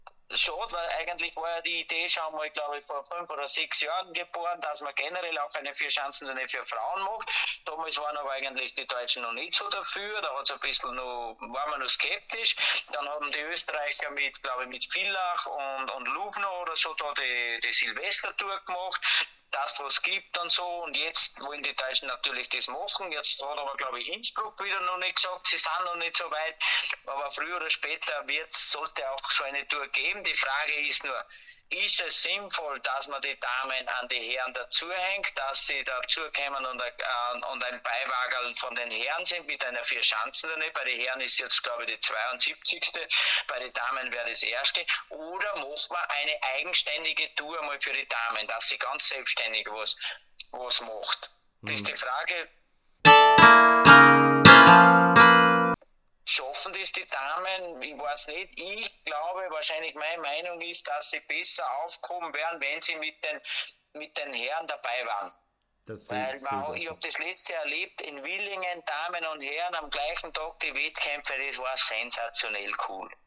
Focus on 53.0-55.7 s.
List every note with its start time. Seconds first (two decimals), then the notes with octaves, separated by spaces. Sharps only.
53.05 A4 D5 E5 A5
53.38 A#3 E4
53.85 C#3 A#3 D#4 A#4
54.45 A#3 C#4 E4 F4 B4 C5
54.67 F3
55.16 A#3 B4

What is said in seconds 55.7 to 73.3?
schaffen das die Damen? Ich weiß nicht. Ich glaube, wahrscheinlich meine Meinung ist, dass sie besser aufkommen werden, wenn sie mit den, mit den Herren dabei waren. Das Weil man, ich habe das letzte Jahr erlebt in Willingen, Damen und Herren am gleichen Tag die Wettkämpfe, das war sensationell cool.